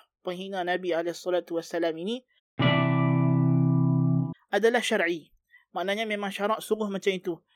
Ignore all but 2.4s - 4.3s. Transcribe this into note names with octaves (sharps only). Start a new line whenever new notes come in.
C3 E3 D4 D5 E5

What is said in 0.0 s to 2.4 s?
penghina Nabi SAW ini